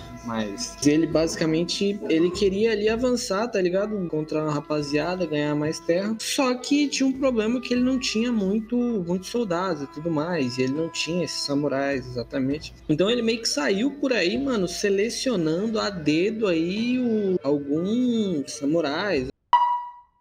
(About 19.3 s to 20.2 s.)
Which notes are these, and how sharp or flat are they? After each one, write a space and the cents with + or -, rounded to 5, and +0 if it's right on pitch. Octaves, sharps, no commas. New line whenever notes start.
B5 -30